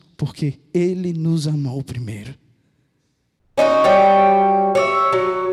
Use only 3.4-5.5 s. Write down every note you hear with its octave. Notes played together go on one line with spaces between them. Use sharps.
C#4 D#4 E4 F#4
F#3 G3 C#5 G5
C#5 D5 E5
F#3